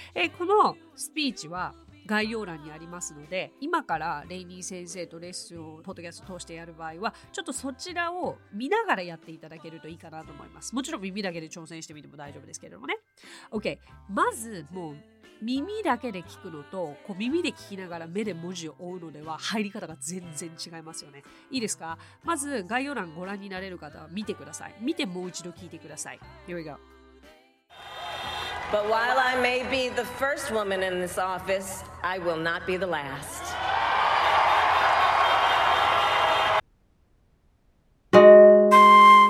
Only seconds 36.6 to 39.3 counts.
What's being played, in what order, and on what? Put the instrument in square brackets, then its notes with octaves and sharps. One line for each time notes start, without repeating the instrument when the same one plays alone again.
[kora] G#3 F#4
[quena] C6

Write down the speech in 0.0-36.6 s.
えこのスピーチは概要欄にありますので今からレイニー先生とレッスンをポッドキャスト通してやる場合はちょっとそちらを見ながらやっていただけるといいかなと思います。もちろん耳だけで挑戦してみても大丈夫ですけれどもね。OK まずもう 耳だけで聞くのとこう耳で聞きながら目で文字を追うのでは入り方が全然違いますよね。いいですか？まず概要欄ご覧になれる方は見てください。見てもう一度聞いてください。Here we go But while I may be the first woman in this office, I will not be the last.